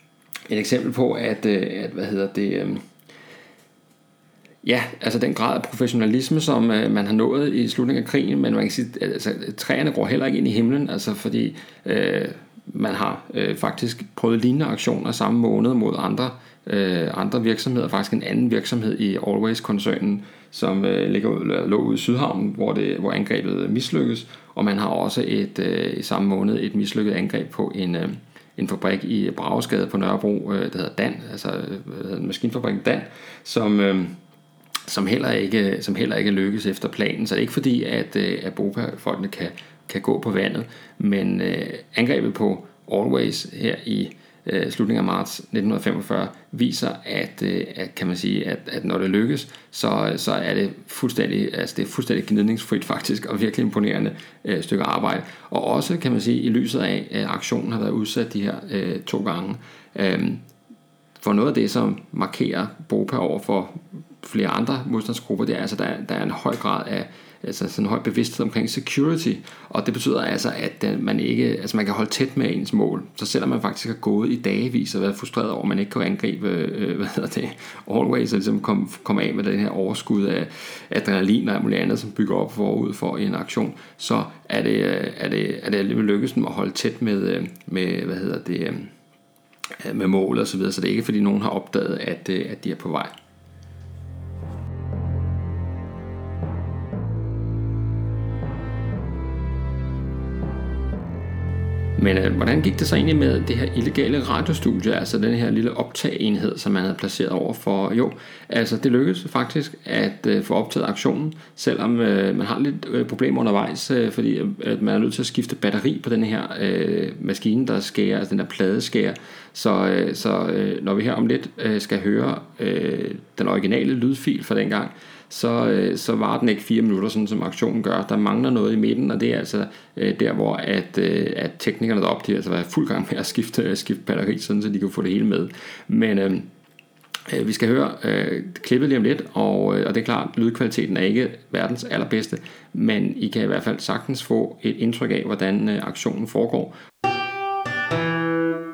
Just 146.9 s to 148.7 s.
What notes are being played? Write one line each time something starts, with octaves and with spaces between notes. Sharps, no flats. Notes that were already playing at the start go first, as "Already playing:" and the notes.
G4
D4
E3